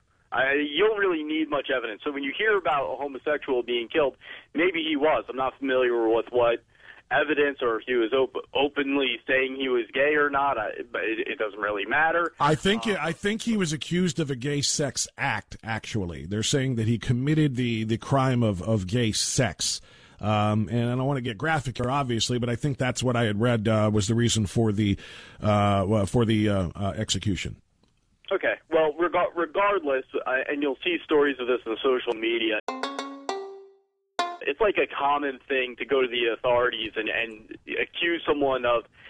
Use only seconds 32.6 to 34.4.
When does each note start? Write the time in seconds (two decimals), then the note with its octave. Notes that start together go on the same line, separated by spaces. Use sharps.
32.68 C4
32.83 C#4
32.99 C#4
33.29 G4
34.19 F4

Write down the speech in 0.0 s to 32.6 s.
I, you don't really need much evidence. So when you hear about a homosexual being killed, maybe he was. I'm not familiar with what evidence or if he was op- openly saying he was gay or not. I, it, it doesn't really matter. I think I think he was accused of a gay sex act. Actually, they're saying that he committed the the crime of of gay sex. Um, and I don't want to get graphic here, obviously, but I think that's what I had read uh, was the reason for the uh, for the uh, uh, execution. Okay. Well, reg- regardless, uh, and you'll see stories of this in social media.